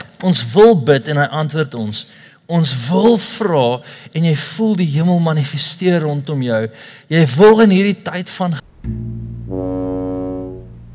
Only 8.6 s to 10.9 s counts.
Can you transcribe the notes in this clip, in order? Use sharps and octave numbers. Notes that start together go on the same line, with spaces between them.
A#1 A3
F#2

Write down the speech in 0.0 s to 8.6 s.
Ons wil bid en hy antwoord ons. Ons wil vra en jy voel die hemel manifesteer rondom jou. Jy wil in hierdie tyd van